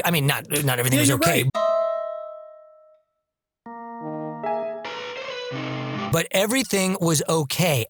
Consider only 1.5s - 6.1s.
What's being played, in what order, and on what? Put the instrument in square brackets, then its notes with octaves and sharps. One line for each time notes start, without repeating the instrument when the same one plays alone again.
[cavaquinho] D#5 E5 C6
[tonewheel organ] A#3
[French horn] D#3
[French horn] G#4 [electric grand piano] E5 G#5
[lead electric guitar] B4 A#5
C5 C#5
B4
C3 D#4
G#2 G4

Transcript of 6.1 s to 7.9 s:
but everything was okay.